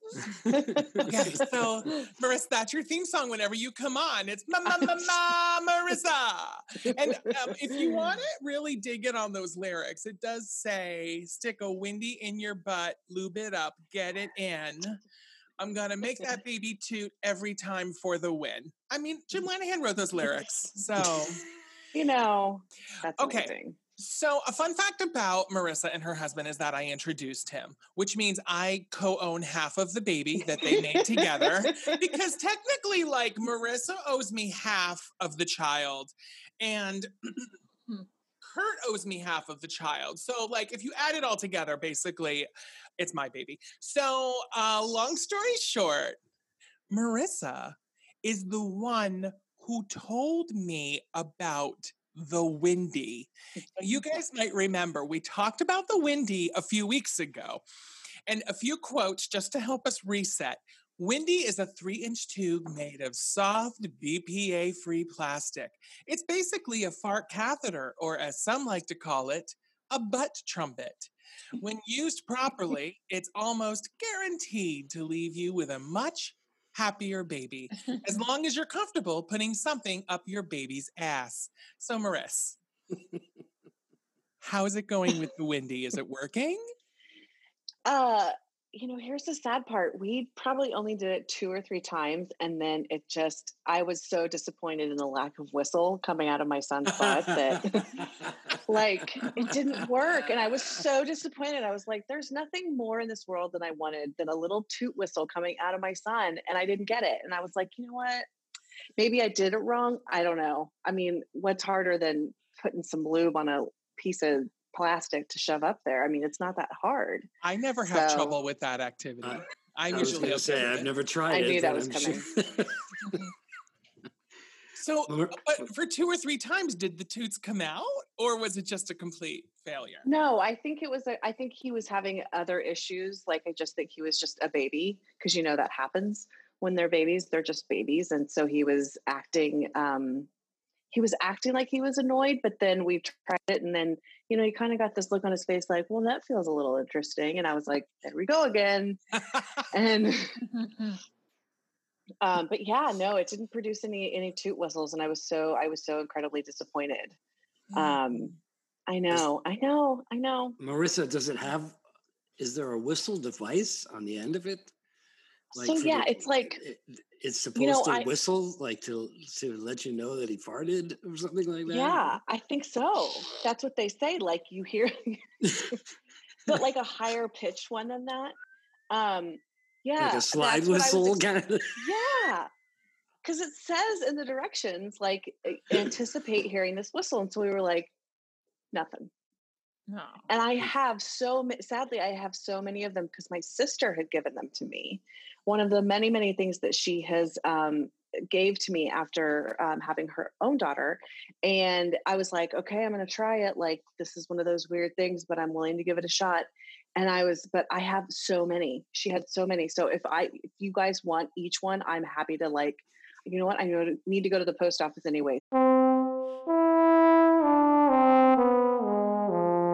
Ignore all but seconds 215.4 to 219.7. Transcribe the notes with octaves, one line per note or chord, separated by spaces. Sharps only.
C4
E4
D4
C4
B3
G#3
F3